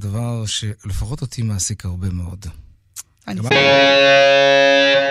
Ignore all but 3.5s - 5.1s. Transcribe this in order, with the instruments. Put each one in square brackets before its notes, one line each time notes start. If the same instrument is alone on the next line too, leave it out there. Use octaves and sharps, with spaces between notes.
[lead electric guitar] G#4 C#5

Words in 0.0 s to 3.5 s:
דבר שלפחות אותי מעסיק הרבה מאוד. גם